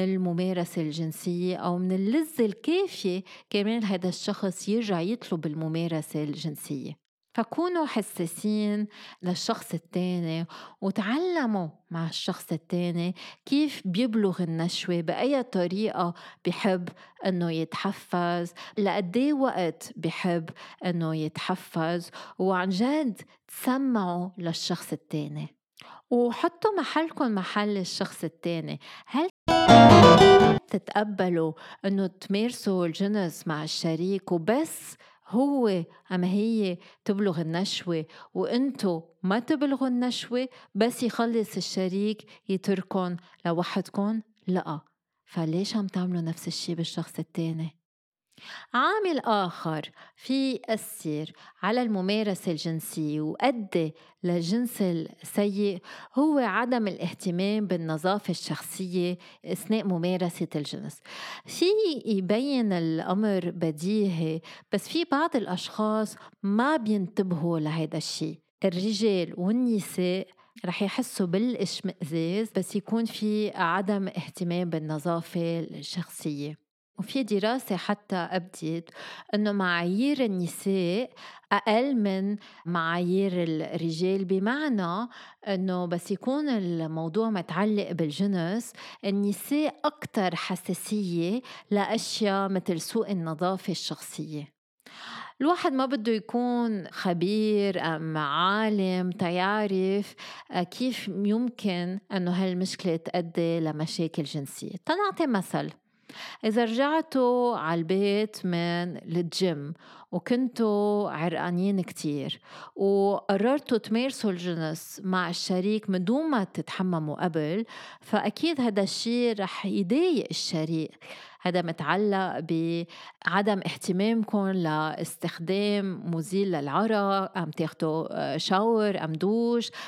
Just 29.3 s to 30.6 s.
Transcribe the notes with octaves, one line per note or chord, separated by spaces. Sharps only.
E4 F#5
A#2 A#3 C#4 D#4 F5 A#5
G#2 D#3 G3 E4 F4 G#4
F3 A3 E4 B4 D5
G4 F#5
D3 E3 A3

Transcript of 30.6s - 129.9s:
تتقبلوا إنه تمارسوا الجنس مع الشريك وبس هو أما هي تبلغ النشوة؟ وإنتو ما تبلغوا النشوة بس يخلص الشريك يتركن لوحدكن؟ لأ. فليش عم تعملوا نفس الشي بالشخص التاني؟ عامل آخر في يأثر على الممارسة الجنسية وأدي للجنس السيء هو عدم الاهتمام بالنظافة الشخصية أثناء ممارسة الجنس. في يبين الأمر بديهي بس في بعض الأشخاص ما بينتبهوا لهذا الشيء. الرجال والنساء رح يحسوا بالإشمئزاز بس يكون في عدم اهتمام بالنظافة الشخصية. وفي دراسة حتى أبدت أنه معايير النساء أقل من معايير الرجال بمعنى أنه بس يكون الموضوع متعلق بالجنس النساء أكثر حساسية لأشياء مثل سوء النظافة الشخصية. الواحد ما بده يكون خبير أم عالم تيعرف كيف يمكن أنه هالمشكلة تؤدي لمشاكل جنسية. تنعطي مثل. إذا رجعتوا على البيت من الجيم وكنتوا عرقانين كتير وقررتوا تمارسوا الجنس مع الشريك من دون ما تتحمموا قبل فأكيد هذا الشيء رح يضايق الشريك. هذا متعلق بعدم اهتمامكم لاستخدام مزيل للعرق أم تاخدوا شاور أم دوش